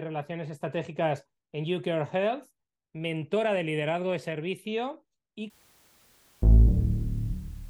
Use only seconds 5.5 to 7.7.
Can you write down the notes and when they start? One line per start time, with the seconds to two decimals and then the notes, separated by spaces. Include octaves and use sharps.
6.42 A1
6.67 D1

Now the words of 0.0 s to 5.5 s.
Relaciones Estratégicas en UCare Health, mentora de liderazgo de servicio y